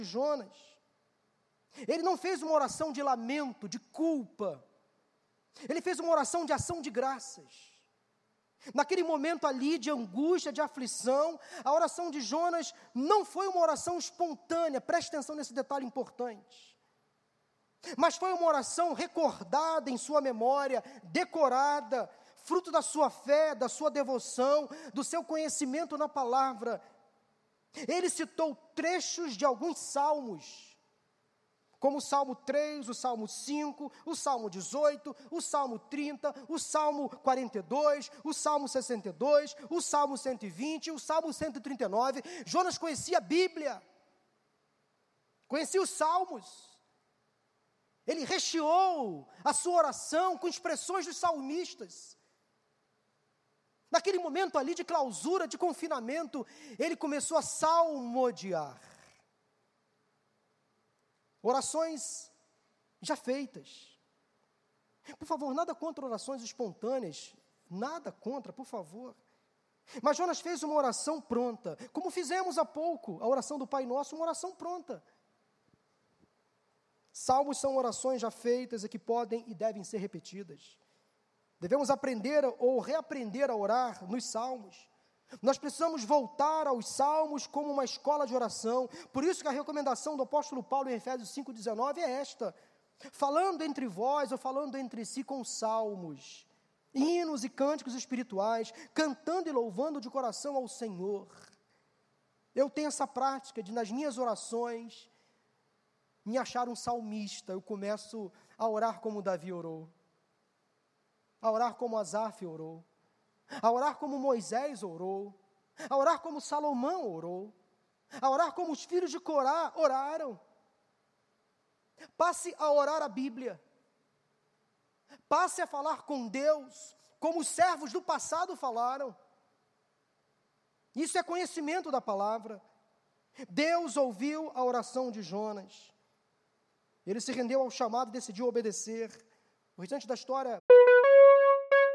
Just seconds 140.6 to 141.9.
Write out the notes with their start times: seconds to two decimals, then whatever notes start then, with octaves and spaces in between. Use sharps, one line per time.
140.70 B4
140.87 B4
141.04 C#5
141.72 C#5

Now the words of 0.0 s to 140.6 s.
Jonas. Ele não fez uma oração de lamento, de culpa. Ele fez uma oração de ação de graças. Naquele momento ali de angústia, de aflição, a oração de Jonas não foi uma oração espontânea, preste atenção nesse detalhe importante. Mas foi uma oração recordada em sua memória, decorada, fruto da sua fé, da sua devoção, do seu conhecimento na palavra. Ele citou trechos de alguns salmos como o Salmo 3, o Salmo 5, o Salmo 18, o Salmo 30, o Salmo 42, o Salmo 62, o Salmo 120, o Salmo 139. Jonas conhecia a Bíblia, conhecia os Salmos. Ele recheou a sua oração com expressões dos salmistas. Naquele momento ali de clausura, de confinamento, ele começou a salmodiar. Orações já feitas. Por favor, nada contra orações espontâneas, nada contra, por favor. Mas Jonas fez uma oração pronta, como fizemos há pouco, a oração do Pai Nosso, uma oração pronta. Salmos são orações já feitas e que podem e devem ser repetidas. Devemos aprender ou reaprender a orar nos salmos. Nós precisamos voltar aos salmos como uma escola de oração. Por isso que a recomendação do apóstolo Paulo em Efésios 5,19 é esta: falando entre vós ou falando entre si com salmos, hinos e cânticos espirituais, cantando e louvando de coração ao Senhor. Eu tenho essa prática de, nas minhas orações, me achar um salmista. Eu começo a orar como Davi orou, a orar como Asaf orou a orar como Moisés orou, a orar como Salomão orou, a orar como os filhos de Corá oraram. Passe a orar a Bíblia. Passe a falar com Deus, como os servos do passado falaram. Isso é conhecimento da palavra. Deus ouviu a oração de Jonas. Ele se rendeu ao chamado e decidiu obedecer. O restante da história